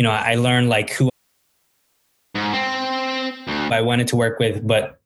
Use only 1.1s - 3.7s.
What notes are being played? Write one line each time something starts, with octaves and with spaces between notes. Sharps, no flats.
G#2
C4
D2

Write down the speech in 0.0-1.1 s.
know I learned like who